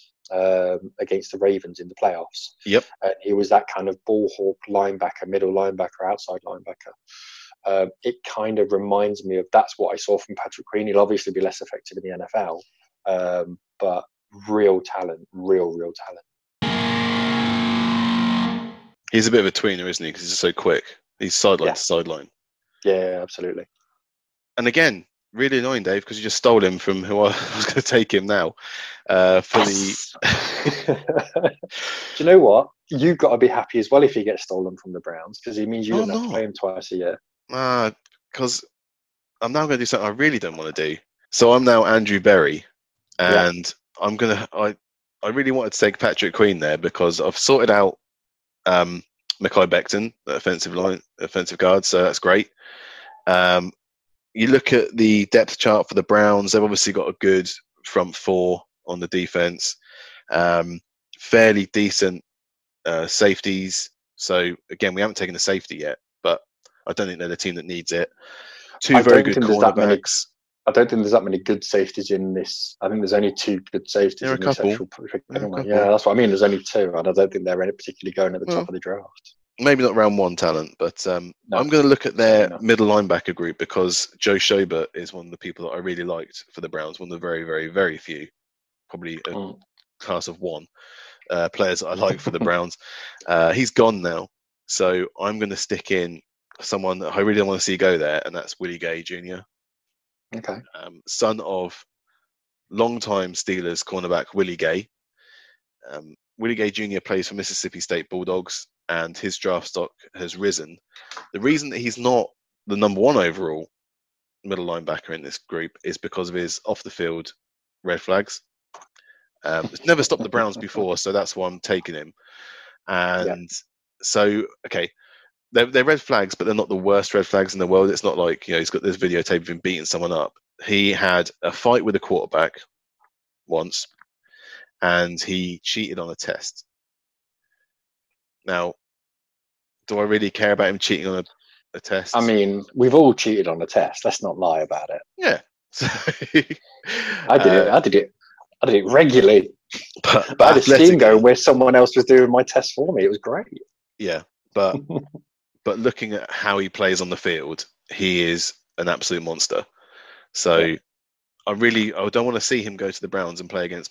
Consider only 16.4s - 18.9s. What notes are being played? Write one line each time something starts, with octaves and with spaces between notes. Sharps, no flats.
A#3 G#4